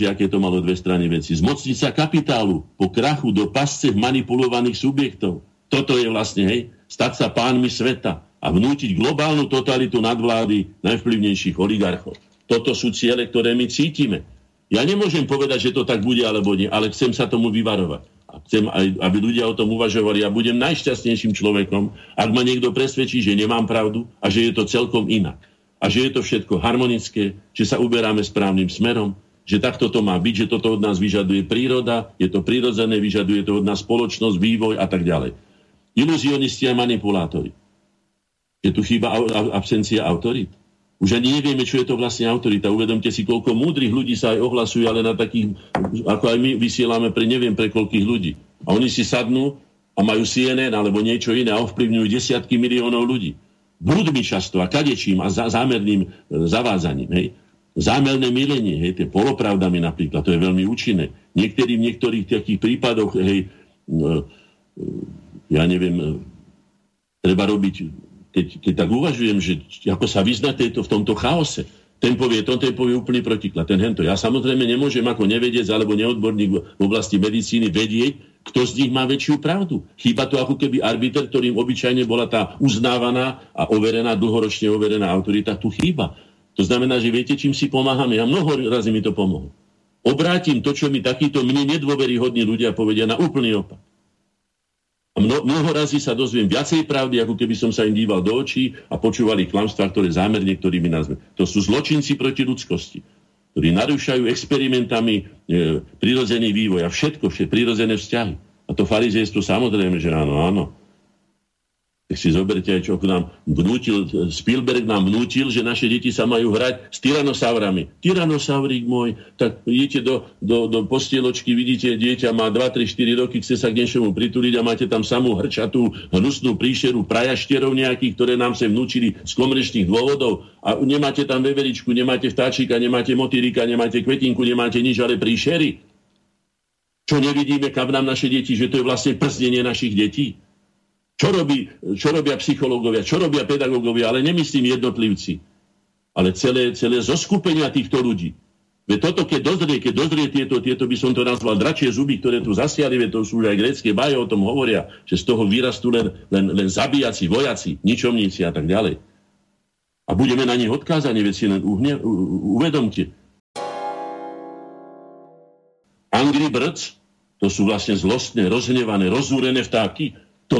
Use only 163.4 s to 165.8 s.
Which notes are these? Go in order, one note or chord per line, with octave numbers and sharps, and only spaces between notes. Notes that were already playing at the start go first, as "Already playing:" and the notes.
E3 G3 C#4 F4 G#4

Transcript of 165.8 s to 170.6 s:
Angry Birds, to sú vlastne zlostné, rozhnevané, rozúrené vtáky. To